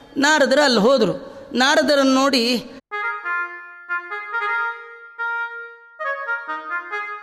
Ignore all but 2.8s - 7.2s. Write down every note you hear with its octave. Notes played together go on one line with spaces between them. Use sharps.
G#4
A#4
F4
F4
G#4
A#4
G#4
A#4
A#4
D#5
C#5
A#4
D#4
F4
G#4